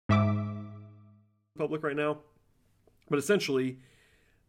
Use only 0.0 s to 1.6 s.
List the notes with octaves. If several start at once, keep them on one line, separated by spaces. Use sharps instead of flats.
G#2 E5 D6